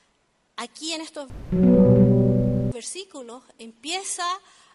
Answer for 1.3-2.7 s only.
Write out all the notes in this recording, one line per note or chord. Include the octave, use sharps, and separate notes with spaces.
F#3
B3
G3
B2
G3